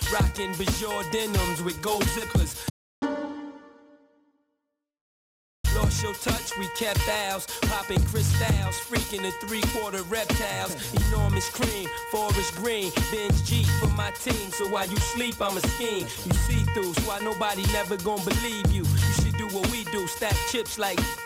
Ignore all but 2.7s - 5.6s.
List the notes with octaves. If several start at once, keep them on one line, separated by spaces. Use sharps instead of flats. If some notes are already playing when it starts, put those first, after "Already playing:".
C#4 D4 A#4 D5